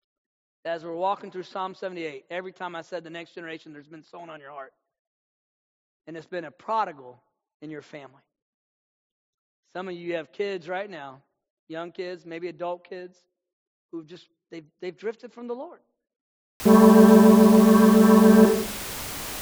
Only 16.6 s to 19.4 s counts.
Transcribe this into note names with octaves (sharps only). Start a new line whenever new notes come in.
G3 A3